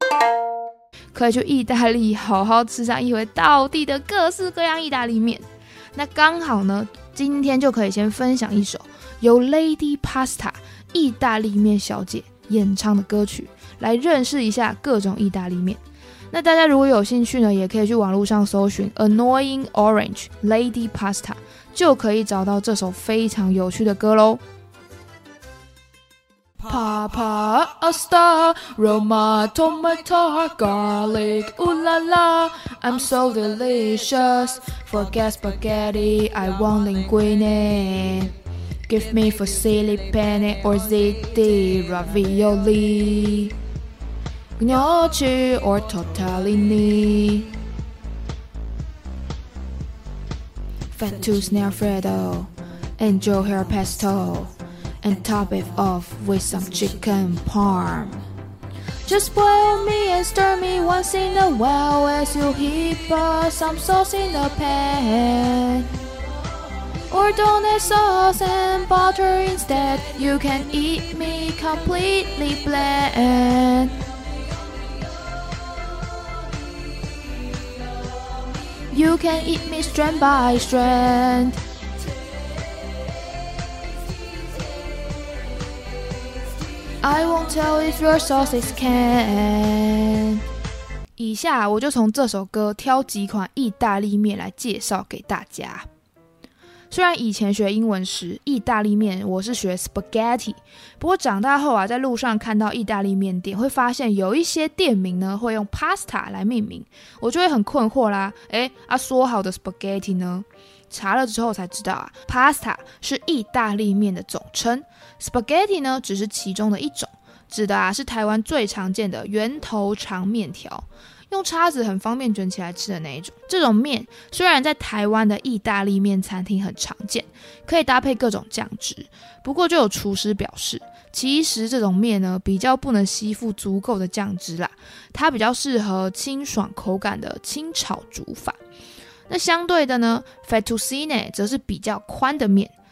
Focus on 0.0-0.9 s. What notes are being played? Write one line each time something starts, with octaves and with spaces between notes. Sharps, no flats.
C5
D4
A#3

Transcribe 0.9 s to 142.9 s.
可以去意大利好好吃上一回道地的各式各样意大利面。那刚好呢，今天就可以先分享一首 由 Lady Pasta 意大利面小姐演唱的歌曲，来认识一下各种意大利面。那大家如果有兴趣呢，也可以去网络上搜寻 Annoying Orange Lady Pasta，就可以找到这首非常有趣的歌喽。Papa a star, Roma tomato, garlic, ooh la la, I'm so delicious. Forget spaghetti, I want linguine. Give me fusilli penne or ziti ravioli gnocchi or tortellini. Fettuccine Alfredo and Joe hair pesto, and top it off with some chicken parm. Just boil me and stir me once in a while as you heap up some sauce in the pan. Or donut sauce and butter instead. You can eat me completely bland. You can eat me strand by strand. I won't tell if your sauces can. 以下我就从这首歌挑几款意大利面来介绍给大家。虽然以前学英文时意大利面我是学 spaghetti，不过长大后啊，在路上看到意大利面店，会发现有一些店名呢会用 pasta 来命名，我就会很困惑啦。诶，啊，说好的 spaghetti 呢？查了之后才知道啊，pasta 是意大利面的总称，spaghetti 呢只是其中的一种，指的啊是台湾最常见的圆头长面条。用叉子很方便卷起来吃的那一种，这种面虽然在台湾的意大利面餐厅很常见，可以搭配各种酱汁，不过就有厨师表示，其实这种面呢比较不能吸附足够的酱汁啦，它比较适合清爽口感的清炒煮法。那相对的呢，fettuccine 则是比较宽的面，